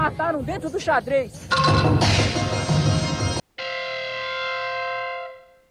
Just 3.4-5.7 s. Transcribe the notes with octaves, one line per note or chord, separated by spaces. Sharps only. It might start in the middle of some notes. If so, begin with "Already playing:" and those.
C5 E5 F5